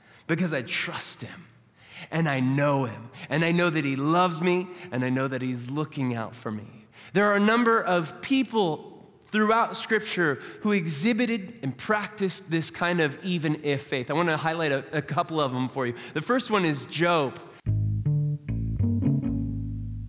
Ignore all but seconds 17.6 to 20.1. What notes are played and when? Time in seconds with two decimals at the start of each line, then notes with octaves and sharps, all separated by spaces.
17.66 G#1 G#2
18.06 D3
18.48 A1
18.79 G2 A#3
19.02 C#3 A3 B3 C#4
19.23 G#1 A#2 A#3 C#4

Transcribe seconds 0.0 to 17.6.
because I trust Him and I know Him and I know that He loves me and I know that He's looking out for me. There are a number of people throughout Scripture who exhibited and practiced this kind of even if faith. I want to highlight a, a couple of them for you. The first one is Job.